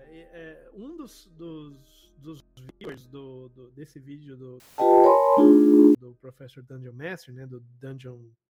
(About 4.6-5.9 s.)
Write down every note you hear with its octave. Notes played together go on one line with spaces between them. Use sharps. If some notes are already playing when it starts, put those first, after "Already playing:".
F4 G4 B4 D#5 G5 A5
A#4 C#5 G#5 A5 B5 C6
A3 D4 D#4 F4 G#4